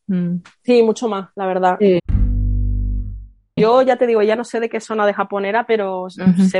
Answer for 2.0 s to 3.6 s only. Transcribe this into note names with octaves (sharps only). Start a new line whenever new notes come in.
G1 G2